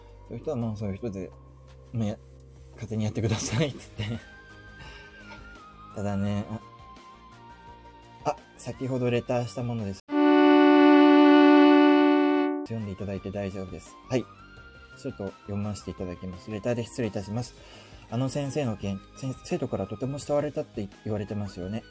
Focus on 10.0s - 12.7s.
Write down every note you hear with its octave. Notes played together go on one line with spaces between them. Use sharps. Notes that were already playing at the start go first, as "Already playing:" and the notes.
D4 F#4